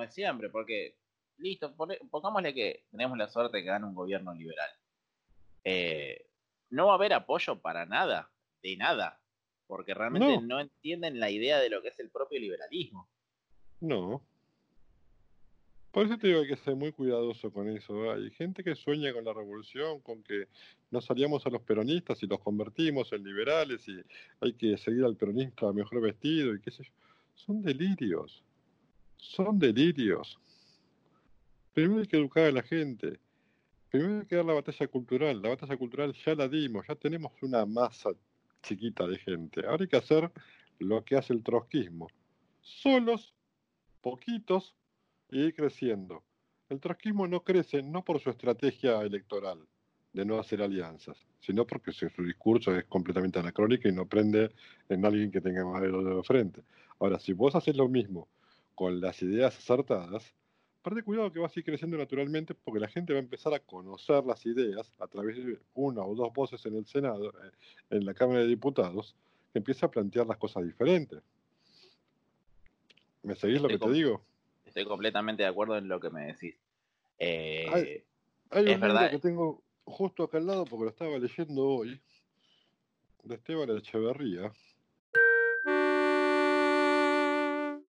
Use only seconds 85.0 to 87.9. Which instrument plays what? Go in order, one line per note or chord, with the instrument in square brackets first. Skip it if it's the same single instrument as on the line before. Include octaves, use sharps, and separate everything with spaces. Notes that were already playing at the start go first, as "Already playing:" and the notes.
[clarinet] A#4 [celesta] G6
[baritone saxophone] D4 [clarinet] F#4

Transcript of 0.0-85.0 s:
de siempre, porque, listo, pongámosle que tenemos la suerte de que gane un gobierno liberal. Eh, no va a haber apoyo para nada, de nada, porque realmente no. entienden la idea de lo que es el propio liberalismo. No. Por eso te digo que hay que ser muy cuidadoso con eso. Hay gente que sueña con la revolución, con que nos salíamos a los peronistas y los convertimos en liberales y hay que seguir al peronista mejor vestido y qué sé yo. Son delirios. Son delirios. Primero hay que educar a la gente. Primero hay que dar la batalla cultural. La batalla cultural ya la dimos, ya tenemos una masa chiquita de gente. Ahora hay que hacer lo que hace el trotskismo. Solos, poquitos, y ir creciendo. El trotskismo no crece no por su estrategia electoral de no hacer alianzas, sino porque su, discurso es completamente anacrónico y no prende en alguien que tenga más de frente. Ahora, si vos haces lo mismo con las ideas acertadas, parte cuidado que vas a ir creciendo naturalmente porque la gente va a empezar a conocer las ideas a través de una o dos voces en el Senado, eh, en la Cámara de Diputados, que empieza a plantear las cosas diferentes. ¿Me seguís lo que te digo? Estoy completamente de acuerdo en lo que me decís. Eh, hay, hay un libro que tengo justo acá al lado porque lo estaba leyendo hoy, de Esteban Echeverría,